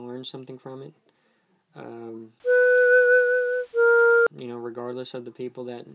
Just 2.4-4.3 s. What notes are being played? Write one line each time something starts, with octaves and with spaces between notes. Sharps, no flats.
B4
A#4